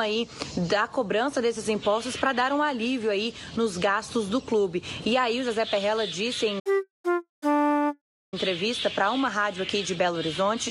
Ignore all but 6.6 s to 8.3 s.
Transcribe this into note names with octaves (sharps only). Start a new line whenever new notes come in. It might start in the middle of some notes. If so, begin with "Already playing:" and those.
G4
F4
D4